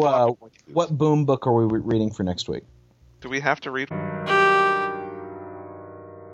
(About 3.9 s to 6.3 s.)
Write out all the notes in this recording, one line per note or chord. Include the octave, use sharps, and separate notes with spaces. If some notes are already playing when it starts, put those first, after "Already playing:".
Already playing: G2 D#3 F#3
G4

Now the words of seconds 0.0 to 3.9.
uh, what boom book are we re- reading for next week? Do we have to read